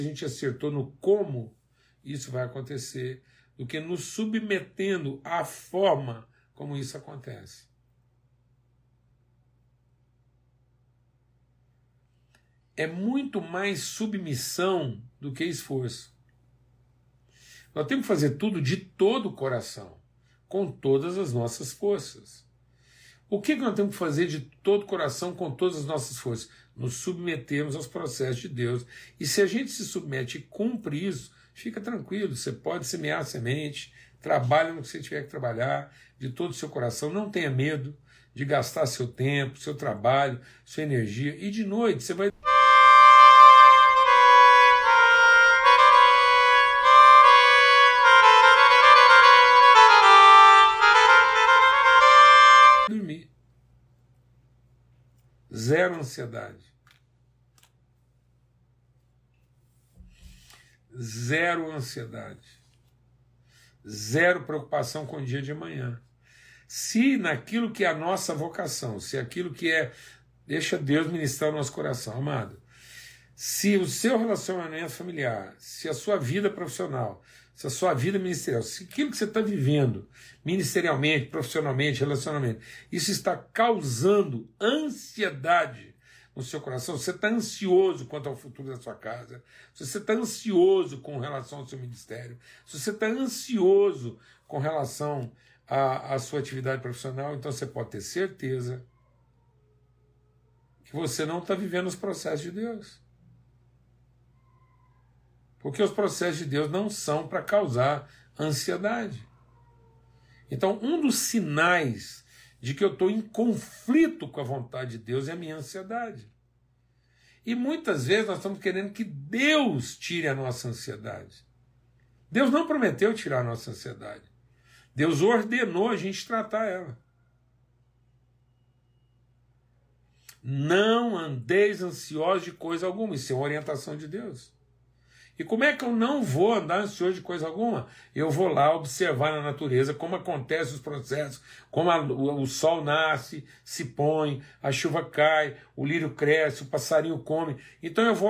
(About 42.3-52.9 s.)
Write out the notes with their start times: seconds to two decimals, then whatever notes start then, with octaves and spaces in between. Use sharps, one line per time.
42.46 C5 D5
43.95 C5
44.05 B4 C#5
44.84 A#4 C5
45.64 B4 C#5
45.77 C5 D5
45.91 B4 C#5
46.83 C5 D5
47.23 B4 C#5
48.03 A#4 C5
48.22 A4 B4
48.42 A#4 C5
48.56 B4 C#5
48.69 B4 C#5
48.82 C5 D5
48.95 B4 C#5
49.08 A#4 C5
49.22 B4 C#5
49.61 B4 C#5
49.74 A4 B4
49.88 G#4 A#4
50.02 G4 A4
50.81 G#4 A#4
50.94 A4 B4
51.07 A#4 C5
51.34 A4 B4
51.47 A#4 C5
51.60 C5
51.72 C#5
51.83 A#4 C5
52.00 C5 D5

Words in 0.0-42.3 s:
a gente acertou no como isso vai acontecer, do que nos submetendo à forma como isso acontece. É muito mais submissão do que esforço. Nós temos que fazer tudo de todo o coração, com todas as nossas forças. O que nós temos que fazer de todo o coração, com todas as nossas forças? Nos submetermos aos processos de Deus. E se a gente se submete e cumpre isso, fica tranquilo, você pode semear a semente, trabalha no que você tiver que trabalhar, de todo o seu coração, não tenha medo de gastar seu tempo, seu trabalho, sua energia, e de noite você vai